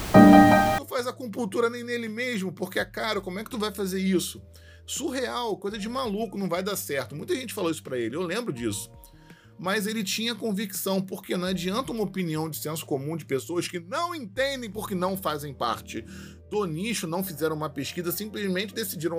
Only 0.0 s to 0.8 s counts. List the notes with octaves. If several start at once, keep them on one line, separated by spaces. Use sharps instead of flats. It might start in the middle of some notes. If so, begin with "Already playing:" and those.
A2 G3 A#3 D4 D#5 G5
D#5 G5
D#5 G5